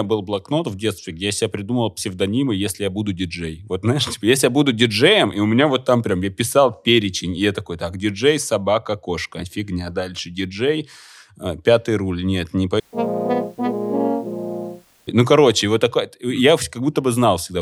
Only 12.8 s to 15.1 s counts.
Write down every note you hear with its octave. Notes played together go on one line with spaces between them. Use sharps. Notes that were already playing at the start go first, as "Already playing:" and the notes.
A#2 F3 G#3 A#3
B3
A#2 G#3 B3
A#3 C#4
A#2 F3 G#3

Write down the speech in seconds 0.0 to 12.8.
был блокнот в детстве, где я себе придумал псевдонимы, если я буду диджей. Вот знаешь, типа, если я буду диджеем, и у меня вот там прям, я писал перечень, и я такой, так, диджей, собака, кошка, фигня, дальше диджей, пятый руль, нет, не по...